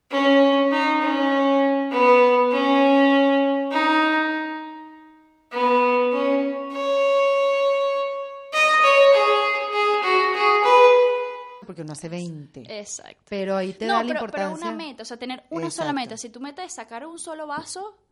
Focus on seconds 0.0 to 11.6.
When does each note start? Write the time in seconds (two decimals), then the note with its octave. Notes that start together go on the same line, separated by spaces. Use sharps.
0.11 C#4
0.71 D#4
1.01 C#4
1.91 B3
2.52 C#4
3.71 D#4
5.52 B3
6.12 C#4
6.72 C#5
8.53 D#5
8.83 C#5
9.13 G#4
9.73 G#4
10.03 F#4
10.34 G#4
10.63 B4